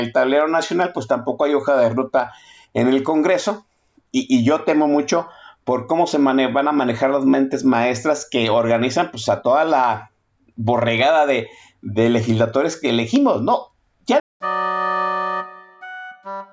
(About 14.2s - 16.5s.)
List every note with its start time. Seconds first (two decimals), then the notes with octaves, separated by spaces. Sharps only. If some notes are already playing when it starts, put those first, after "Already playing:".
14.42 F#3 D5 D#5
15.82 F#5
16.25 G3